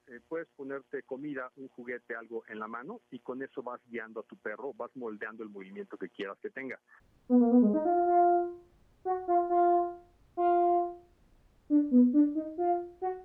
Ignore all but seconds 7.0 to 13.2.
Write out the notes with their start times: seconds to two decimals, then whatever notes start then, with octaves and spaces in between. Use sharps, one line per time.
7.29 B3
7.40 A#3
7.51 B3
7.62 G#3
7.74 D#4
7.85 F4
7.95 F4
8.06 F4
9.05 F#4
9.28 F4
9.50 F4
10.37 F4
11.70 D4
11.91 B3
12.13 D4
12.35 D#4
12.58 F4
13.02 F#4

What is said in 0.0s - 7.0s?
Eh, puedes ponerte comida, un juguete, algo en la mano y con eso vas guiando a tu perro, vas moldeando el movimiento que quieras que tenga.